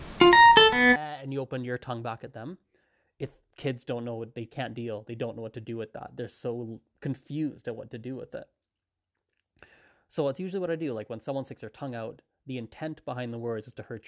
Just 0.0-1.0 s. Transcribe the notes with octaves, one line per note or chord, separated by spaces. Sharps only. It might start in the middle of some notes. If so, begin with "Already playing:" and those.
F4
A#5
A4
B3